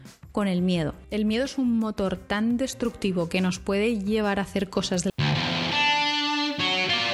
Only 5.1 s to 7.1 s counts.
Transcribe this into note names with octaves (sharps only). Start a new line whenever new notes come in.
D2
E2 F3
D4
F#4 C#5
F4 D5